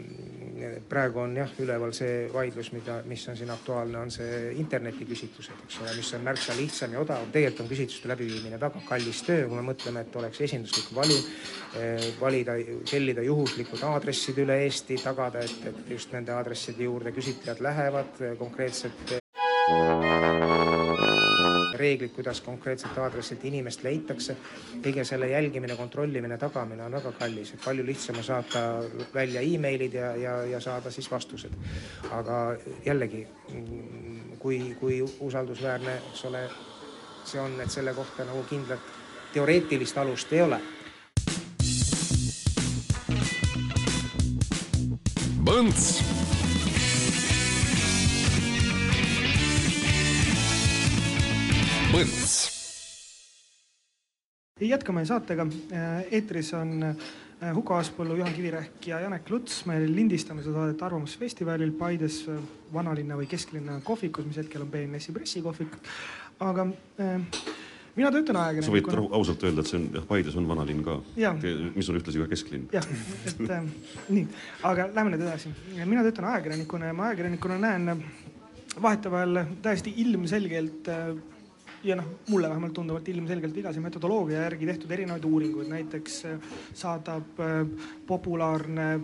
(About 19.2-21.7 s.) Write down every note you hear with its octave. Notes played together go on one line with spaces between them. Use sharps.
B4 G#5
E2
D#5 C6
A4 C#6
G#1 D#6 F#6
F2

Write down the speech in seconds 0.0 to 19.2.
praegu on jah, üleval see vaidlus, mida, mis on siin aktuaalne, on see internetiküsitlused, eks ole, mis on märksa lihtsam ja odavam. tegelikult on küsitluste läbiviimine väga kallis töö, kui me mõtleme, et oleks esinduslik valim eh,, valida, tellida juhuslikud aadressid üle Eesti, tagada, et, et just nende aadresside juurde küsitlejad lähevad, konkreetsed